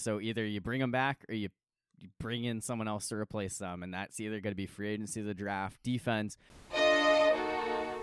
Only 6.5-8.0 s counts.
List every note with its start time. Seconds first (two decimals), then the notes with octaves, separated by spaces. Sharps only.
6.74 D4 F4 A4 D#5
7.33 A#3 D#4 F#4 A4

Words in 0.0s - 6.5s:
So either you bring them back or you you bring in someone else to replace them, and that's either going to be free agency the draft, defense,